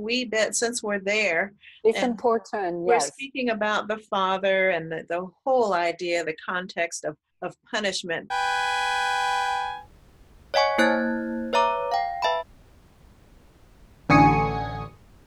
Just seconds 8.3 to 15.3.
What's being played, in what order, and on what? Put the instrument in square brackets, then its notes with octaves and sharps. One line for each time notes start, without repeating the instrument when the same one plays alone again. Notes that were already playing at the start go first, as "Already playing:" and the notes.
[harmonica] B4 G5 G#5
[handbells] C#5 D#5 F#5 G#5 C#6
A#3 E4 C5 F#6 G#6 A6
B4 C#5 E5 A#5 D6
F5 G5
B4 E5 A5 B5
[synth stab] A1 D3 G#5 C#6 D#6 C#7